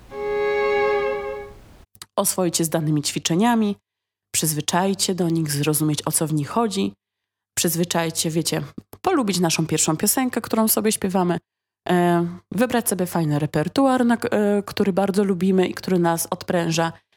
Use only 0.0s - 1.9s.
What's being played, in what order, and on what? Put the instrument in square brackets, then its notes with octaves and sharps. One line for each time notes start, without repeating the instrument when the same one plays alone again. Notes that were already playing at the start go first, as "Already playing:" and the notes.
[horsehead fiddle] G#4 C#5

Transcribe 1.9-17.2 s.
oswoić się z danymi ćwiczeniami, przyzwyczaić się do nich, zrozumieć o co w nich chodzi, przyzwyczaić się, wiecie, polubić naszą pierwszą piosenkę, którą sobie śpiewamy, e, wybrać sobie fajny repertuar, na, e, który bardzo lubimy i który nas odpręża,